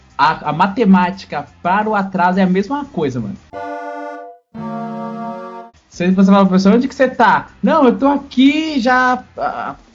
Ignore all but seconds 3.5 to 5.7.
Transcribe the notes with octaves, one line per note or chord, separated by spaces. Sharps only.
D4 B4 F5
D#3 F#3 A3 A#3